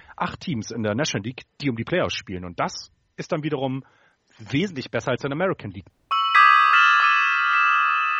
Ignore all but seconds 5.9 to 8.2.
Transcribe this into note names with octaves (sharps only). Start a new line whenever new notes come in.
C#6 E6 F#7
D6 D#6 G6 G#6 B6 D#7
F6 A6 B6 E7 F#7
D6 E6 D#7
B6 E7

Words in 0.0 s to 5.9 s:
acht Teams in der National League, die um die Playoffs spielen. Und das ist dann wiederum wesentlich besser als in der American League.